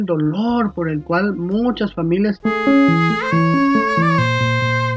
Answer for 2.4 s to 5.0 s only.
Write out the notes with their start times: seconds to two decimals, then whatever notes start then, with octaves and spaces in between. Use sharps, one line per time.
2.45 A3 G#4
2.67 C#4
2.88 E3
3.10 A3
3.23 C5
3.32 E3 C#5
3.54 C#4
3.75 A3
3.97 E3 D5
4.10 C#5
4.18 A#2 C5
4.41 A#2
4.62 A#2